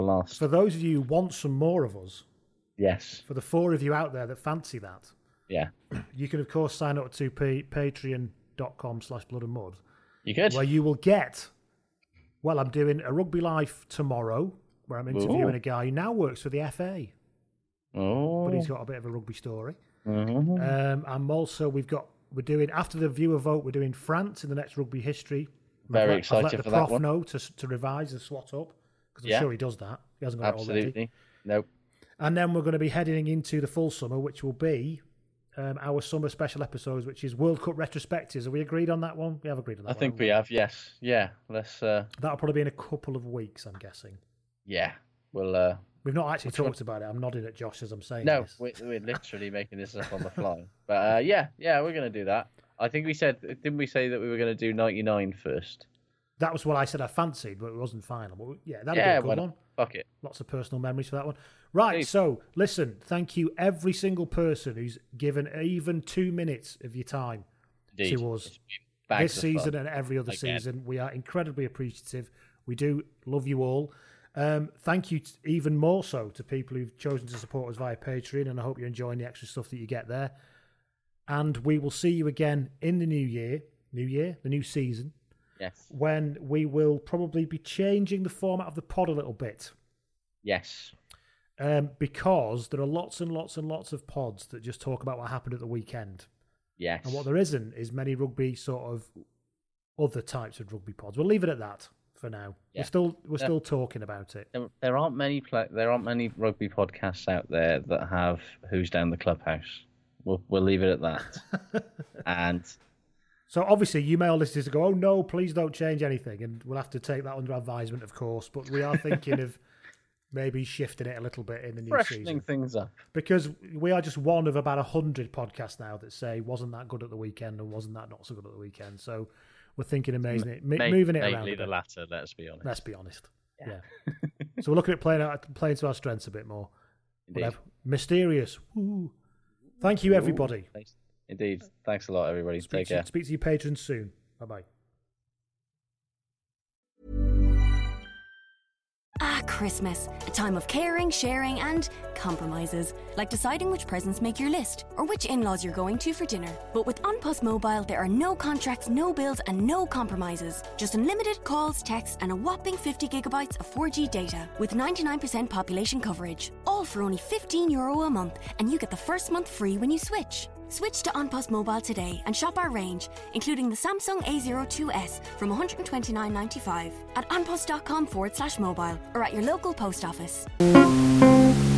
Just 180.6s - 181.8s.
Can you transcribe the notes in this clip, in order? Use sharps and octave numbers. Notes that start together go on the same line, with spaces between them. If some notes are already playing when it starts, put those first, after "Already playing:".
Already playing: F3
C3 C#4 F4
C#2 C4